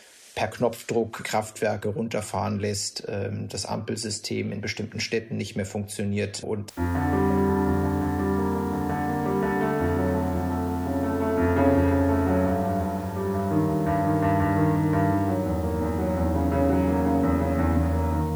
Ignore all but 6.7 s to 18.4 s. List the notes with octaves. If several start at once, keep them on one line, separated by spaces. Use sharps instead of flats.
F2
D3
G3
G3
D3
F2
D3
D3
G3
A#3
D3
D3
D3
A#3
G3
D3
A3
F2
F#3
A3
F2
A3
A3
C#3
A3
A3
F2
C#3
F2
C#3
A3
F#3
G2
G2
G2
G2
G3
G2
D#3
G2
G2
D#3
G2
G2
D#3
D#3
G2
D#3
F#3
E2
A#3
E2
F#3
E2
C#3
C#3
F#3
A#3
C#3
E2
C#3
E2
E2
A#3
D#3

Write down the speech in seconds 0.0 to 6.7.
per Knopfdruck Kraftwerke runterfahren lässt, ähm, das Ampelsystem in bestimmten Städten nicht mehr funktioniert und